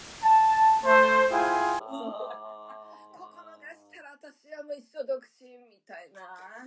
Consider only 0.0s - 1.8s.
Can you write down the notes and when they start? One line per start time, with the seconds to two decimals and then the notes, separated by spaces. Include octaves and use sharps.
0.22 A5
0.84 A3 C5
1.31 E4 F4 G#4 G5 G#5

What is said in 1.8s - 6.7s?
あー。ここ逃したら私はもう一生独身みたいな。